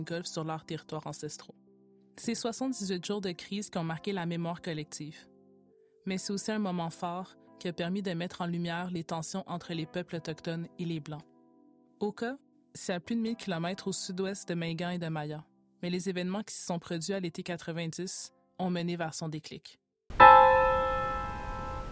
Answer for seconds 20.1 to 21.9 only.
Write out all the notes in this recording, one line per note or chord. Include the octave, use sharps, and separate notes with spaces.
C5 G#5 A5 B5 E6 A6